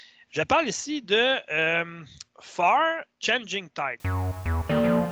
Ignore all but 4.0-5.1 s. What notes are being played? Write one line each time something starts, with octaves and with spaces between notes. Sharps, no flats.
F#2
E2
D#3 A#3 A4 D5
F3